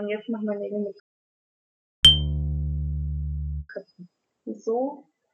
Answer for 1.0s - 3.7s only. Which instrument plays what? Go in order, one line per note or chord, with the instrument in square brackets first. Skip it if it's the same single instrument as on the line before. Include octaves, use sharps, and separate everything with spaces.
[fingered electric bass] D2 [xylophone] G7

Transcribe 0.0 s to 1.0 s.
und jetzt machen wir Nägel mit